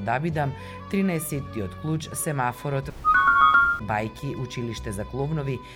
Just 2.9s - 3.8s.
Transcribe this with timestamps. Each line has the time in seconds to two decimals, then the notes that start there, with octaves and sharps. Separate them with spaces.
3.05 D#6
3.14 C#6 F#6
3.27 F6
3.34 C#6
3.41 D#6
3.54 F6